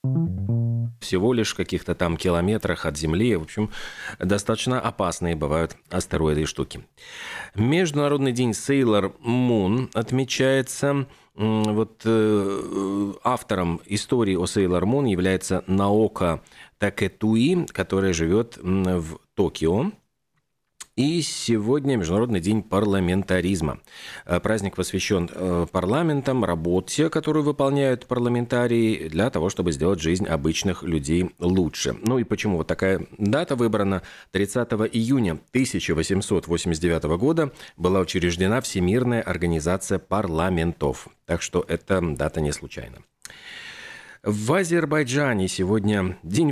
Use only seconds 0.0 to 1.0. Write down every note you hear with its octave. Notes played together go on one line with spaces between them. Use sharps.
C3
E3
F#2
G2
A#2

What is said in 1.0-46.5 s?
всего лишь каких-то там километрах от Земли. В общем, достаточно опасные бывают астероиды и штуки. Международный день Sailor Moon отмечается. Вот э, автором истории о Sailor Moon является Наока Такетуи, которая живет в Токио. И сегодня Международный день парламентаризма. Э, праздник посвящен э, парламентам, работе, которую выполняют парламентарии, для того, чтобы сделать жизнь обычных людей лучше. Ну и почему вот такая дата выбрана? 30 июня 1889 года была учреждена Всемирная организация парламентов. Так что эта дата не случайна. В Азербайджане сегодня День